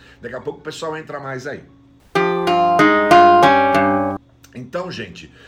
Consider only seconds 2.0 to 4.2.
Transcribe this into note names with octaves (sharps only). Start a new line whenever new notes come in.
F3 G4
G2 F4
G#3 D#4
G2 F4
G3 C#4
G2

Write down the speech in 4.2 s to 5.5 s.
Então, gente,